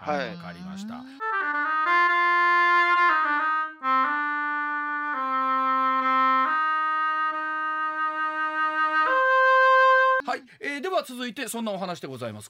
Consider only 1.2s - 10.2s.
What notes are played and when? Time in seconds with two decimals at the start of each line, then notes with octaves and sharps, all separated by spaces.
1.21 A4
1.32 G4
1.42 D4
1.53 D4
1.64 D#4
1.86 F4
2.08 F4
2.96 F4
3.10 D#4
3.24 D4
3.39 D#4
3.83 C4
4.05 D4
5.14 C4
6.01 C4
6.45 D#4
7.33 D#4
9.07 C5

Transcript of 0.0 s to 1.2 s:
はい。わかりました。は